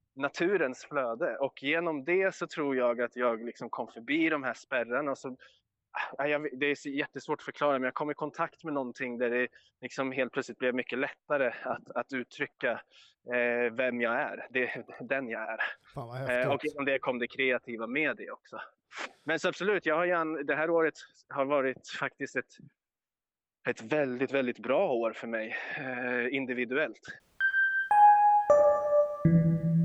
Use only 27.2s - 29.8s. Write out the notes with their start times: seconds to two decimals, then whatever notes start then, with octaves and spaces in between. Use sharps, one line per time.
27.40 G6
27.91 G#5
28.50 D5
29.25 E3